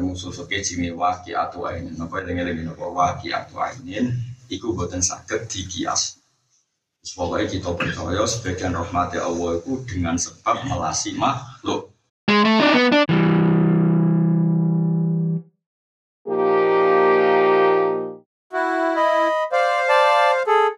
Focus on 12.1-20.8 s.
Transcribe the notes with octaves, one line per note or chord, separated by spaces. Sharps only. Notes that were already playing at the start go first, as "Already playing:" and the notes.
G#3
A3
D4 D#4
B3
D4
E3 G3
A#2 F3 A#3 D#4 G4
E4 F#4
D#5 B5
C5 D5 F5
D5 A5
G#4 A4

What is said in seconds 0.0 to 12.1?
ilmu susuke jimi waki atu ainin napa dengen-dengen napa waki atu ainin iku boten saged dikias Pokoknya kita percaya sebagian rahmati Allah itu dengan sebab melasi makhluk.